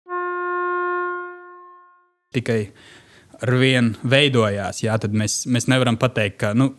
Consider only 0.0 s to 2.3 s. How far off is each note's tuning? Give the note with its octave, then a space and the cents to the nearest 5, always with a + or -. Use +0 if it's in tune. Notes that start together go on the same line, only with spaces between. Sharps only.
F4 +35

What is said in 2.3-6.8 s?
tikai ar vienu veidojās. Jā, tad mēs, mēs nevaram pateikt, ka nu,